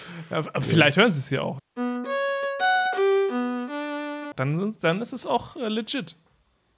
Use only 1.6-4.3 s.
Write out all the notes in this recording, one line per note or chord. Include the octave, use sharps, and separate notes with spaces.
B3
C#5
F#5
G4
B3
D4